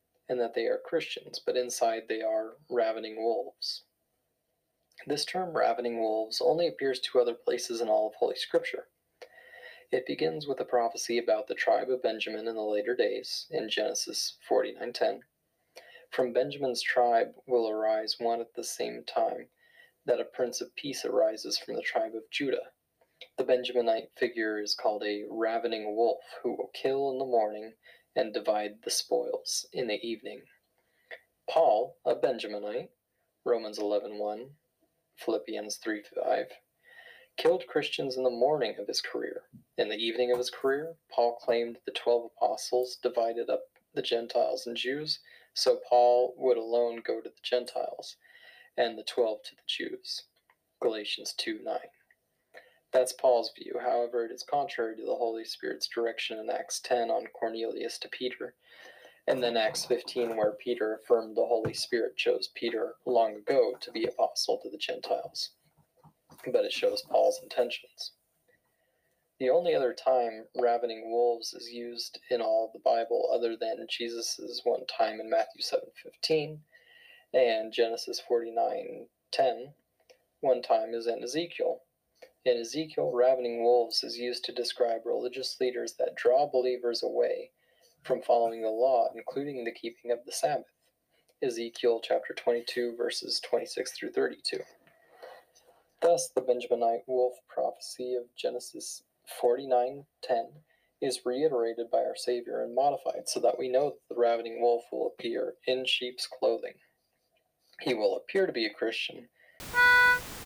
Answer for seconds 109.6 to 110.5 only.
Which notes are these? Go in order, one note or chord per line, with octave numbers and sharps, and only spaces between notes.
B4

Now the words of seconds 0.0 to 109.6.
and that they are Christians, but inside they are ravening wolves. This term ravening wolves only appears two other places in all of Holy Scripture. It begins with a prophecy about the tribe of Benjamin in the later days in Genesis 49:10. From Benjamin's tribe will arise one at the same time that a prince of peace arises from the tribe of Judah. The Benjaminite figure is called a ravening wolf who will kill in the morning and divide the spoils in the evening. Paul, a Benjaminite, Romans 11:1, Philippians 3:5, killed Christians in the morning of his career. In the evening of his career, Paul claimed the 12 apostles divided up the Gentiles and Jews, so Paul would alone go to the Gentiles, and the twelve to the Jews. Galatians 2 9. That's Paul's view. However, it is contrary to the Holy Spirit's direction in Acts 10 on Cornelius to Peter, and then Acts 15, where Peter affirmed the Holy Spirit chose Peter long ago to be apostle to the Gentiles. But it shows Paul's intentions. The only other time ravening wolves is used in all the Bible other than Jesus' one time in Matthew 7:15 and Genesis 49:10 one time is in Ezekiel. In Ezekiel, ravening wolves is used to describe religious leaders that draw believers away from following the law, including the keeping of the Sabbath. Ezekiel chapter 22 verses 26 through 32. Thus, the Benjaminite wolf prophecy of Genesis 49:10 is reiterated by our Savior and modified so that we know that the ravening wolf will appear in sheep's clothing. He will appear to be a Christian,